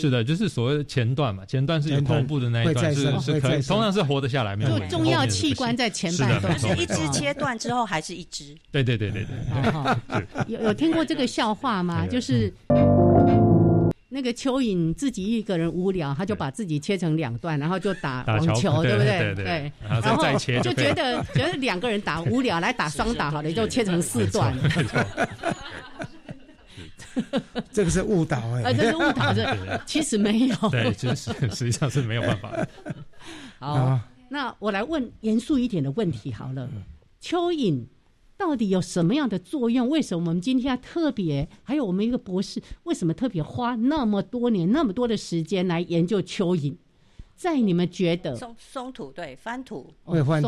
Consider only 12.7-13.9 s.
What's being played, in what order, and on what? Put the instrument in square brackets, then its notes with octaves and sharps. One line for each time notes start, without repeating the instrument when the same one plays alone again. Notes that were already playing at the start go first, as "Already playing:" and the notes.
Already playing: [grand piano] G1 D5
G2
F3
E5
A1 F5
A2
E3